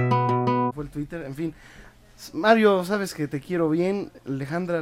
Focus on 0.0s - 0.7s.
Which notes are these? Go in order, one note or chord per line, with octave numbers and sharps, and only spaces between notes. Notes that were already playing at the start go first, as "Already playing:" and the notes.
Already playing: B2 E5
B3
B2
B3